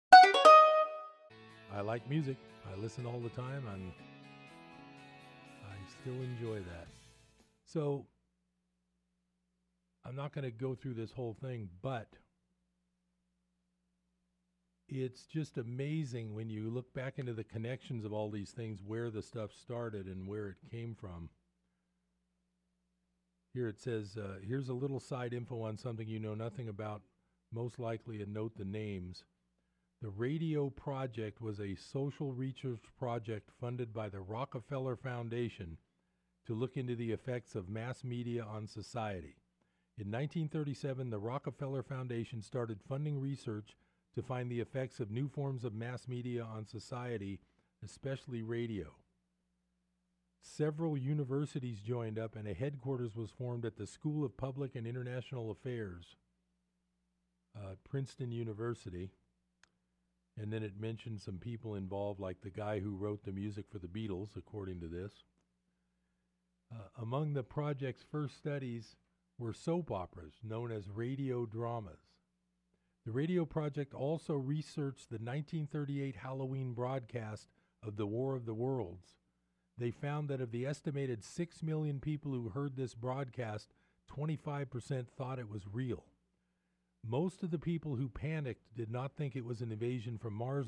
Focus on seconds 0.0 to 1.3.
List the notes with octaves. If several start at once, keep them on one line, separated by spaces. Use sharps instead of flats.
F#5
G4
C#5
D#5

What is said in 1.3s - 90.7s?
I like music. I listen all the time and I still enjoy that. So I'm not going to go through this whole thing, but it's just amazing when you look back into the connections of all these things, where the stuff started and where it came from. Here it says, uh, here's a little side info on something you know nothing about, most likely, and note the names. The Radio Project was a social research project funded by the Rockefeller Foundation to look into the effects of mass media on society. In 1937, the Rockefeller Foundation started funding research to find the effects of new forms of mass media on society, especially radio. Several universities joined up, and a headquarters was formed at the School of Public and International Affairs, uh, Princeton University. And then it mentioned some people involved, like the guy who wrote the music for the Beatles, according to this. Uh, among the project's first studies were soap operas, known as radio dramas. The radio project also researched the 1938 Halloween broadcast of the War of the Worlds. They found that of the estimated 6 million people who heard this broadcast, 25% thought it was real. Most of the people who panicked did not think it was an invasion from Mars